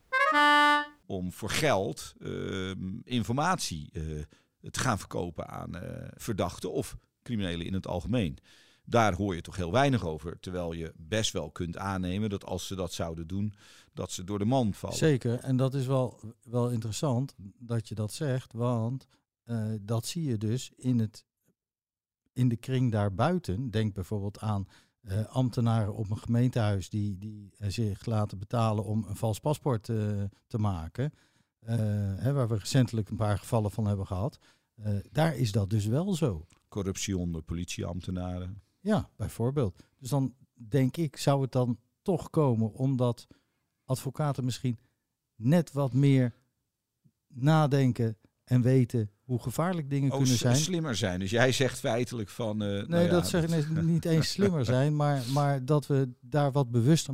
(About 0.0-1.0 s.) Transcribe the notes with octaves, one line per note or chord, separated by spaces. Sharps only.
C5
C#5
D#5
D4